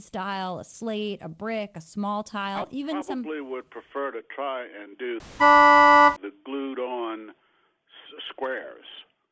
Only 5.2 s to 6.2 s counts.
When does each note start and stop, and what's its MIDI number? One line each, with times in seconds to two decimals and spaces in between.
5.41 6.08 62
5.41 6.08 83